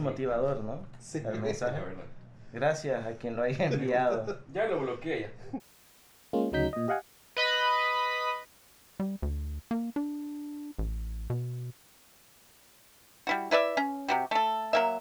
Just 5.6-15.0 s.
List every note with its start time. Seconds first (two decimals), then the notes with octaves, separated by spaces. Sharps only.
6.33 G#3 A#3 C#4 F4
6.52 D2 C#3 F#3 D#4 G6 B6
6.73 A#2 D#5
6.88 G4 D#5 F5 F#5 G#5
7.37 B4 D#5 B5
9.00 G3
9.22 D2
9.71 A#3
9.96 D4
10.78 A1
11.30 B2
13.27 G3 E4 F#4
13.51 E4 B4 D5 E5
13.77 C#4
14.08 C3 F#4 G4
14.31 A3 A4
14.73 F#3 A#3 E5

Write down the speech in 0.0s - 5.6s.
motivador, ¿no? Sí. El mensaje. verdad. Gracias a quien lo haya enviado. Ya lo bloqueé, ya.